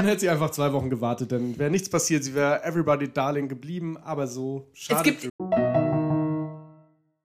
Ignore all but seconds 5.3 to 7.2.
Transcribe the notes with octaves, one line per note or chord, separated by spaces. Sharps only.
F#3
E5
B2 D#5
D#3 E5
D#3
D#3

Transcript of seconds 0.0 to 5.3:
Und hätte sie einfach zwei Wochen gewartet, dann wäre nichts passiert. Sie wäre Everybody Darling geblieben, aber so schade. Es gibt, Drew.